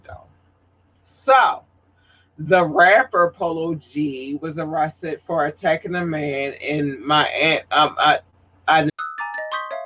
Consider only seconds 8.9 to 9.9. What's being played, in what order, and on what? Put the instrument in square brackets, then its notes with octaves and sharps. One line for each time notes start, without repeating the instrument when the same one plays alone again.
[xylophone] D#6 E6 F#6
G#5 A#5 D6 A6
D#5 A6
C6 C#6 D#6 G6 B6 G7
C#5 E5 F5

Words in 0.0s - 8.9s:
though. So the rapper Polo G was arrested for attacking a man in my um uh, an